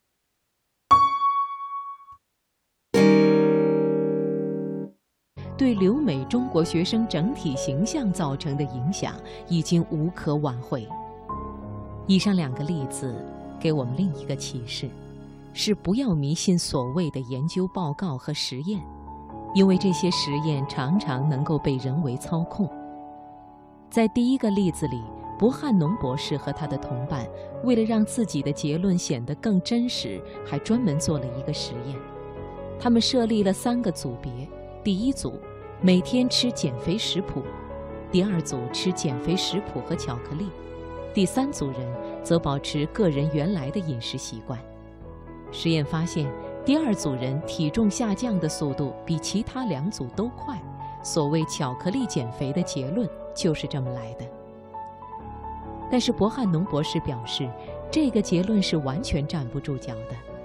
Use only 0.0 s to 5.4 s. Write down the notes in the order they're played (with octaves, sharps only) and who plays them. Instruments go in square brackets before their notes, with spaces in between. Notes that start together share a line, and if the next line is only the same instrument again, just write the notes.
[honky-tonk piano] C#6
[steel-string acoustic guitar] D#3 G3 C#4 A#4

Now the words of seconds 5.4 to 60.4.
对留美中国学生整体形象造成的影响已经无可挽回。以上两个例子给我们另一个启示。是不要迷信所谓的研究报告和实验，因为这些实验常常能够被人为操控。在第一个例子里，博汉农博士和他的同伴为了让自己的结论显得更真实，还专门做了一个实验。他们设立了三个组别：第一组每天吃减肥食谱；第二组吃减肥食谱和巧克力；第三组人则保持个人原来的饮食习惯。实验发现，第二组人体重下降的速度比其他两组都快。所谓“巧克力减肥”的结论就是这么来的。但是博汉农博士表示，这个结论是完全站不住脚的。